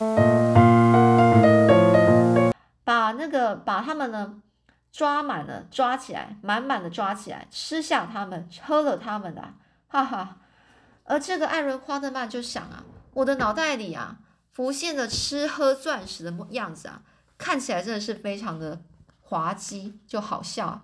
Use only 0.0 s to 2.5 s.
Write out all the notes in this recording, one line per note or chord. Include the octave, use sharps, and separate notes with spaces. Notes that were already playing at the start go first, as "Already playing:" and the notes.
Already playing: A3
A#2 D#5
A#2 F5
A#3 F#5
F5
A2
D#5
F3 C#5
D#5
A#2
C#5